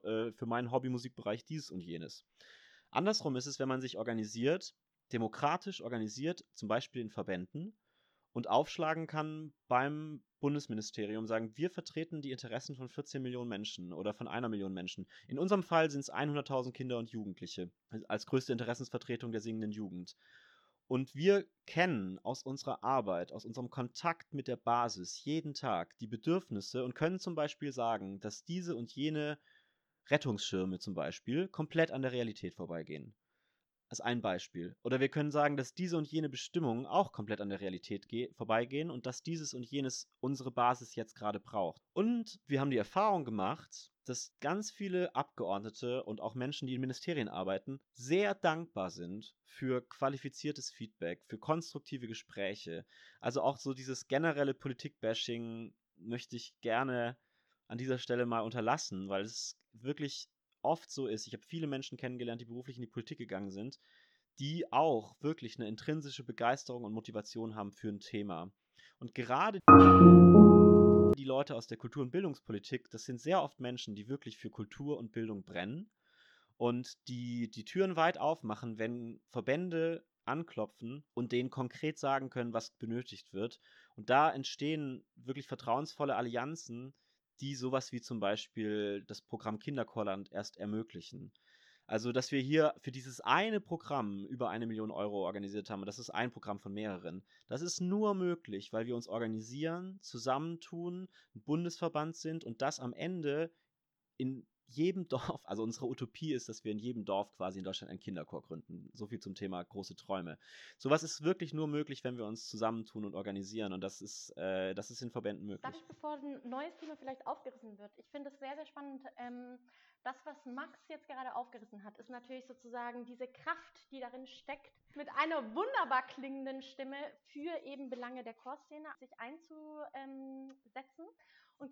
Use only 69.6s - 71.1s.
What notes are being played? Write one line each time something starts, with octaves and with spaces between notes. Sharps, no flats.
F#2 D#6
F3
G#3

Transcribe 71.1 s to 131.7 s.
die Leute aus der Kultur- und Bildungspolitik, das sind sehr oft Menschen, die wirklich für Kultur und Bildung brennen und die die Türen weit aufmachen, wenn Verbände anklopfen und denen konkret sagen können, was benötigt wird. Und da entstehen wirklich vertrauensvolle Allianzen, die sowas wie zum Beispiel das Programm Kinderchorland erst ermöglichen. Also, dass wir hier für dieses eine Programm über eine Million Euro organisiert haben, das ist ein Programm von mehreren. Das ist nur möglich, weil wir uns organisieren, zusammentun, ein Bundesverband sind und das am Ende in jedem Dorf, also unsere Utopie ist, dass wir in jedem Dorf quasi in Deutschland einen Kinderchor gründen. So viel zum Thema große Träume. Sowas ist wirklich nur möglich, wenn wir uns zusammentun und organisieren und das ist, äh, das ist in Verbänden möglich. Darf ich, bevor ein neues Thema vielleicht aufgerissen wird, ich finde es sehr, sehr spannend. Ähm, das, was Max jetzt gerade aufgerissen hat, ist natürlich sozusagen diese Kraft, die darin steckt, mit einer wunderbar klingenden Stimme für eben Belange der Chorszene sich einzusetzen. Und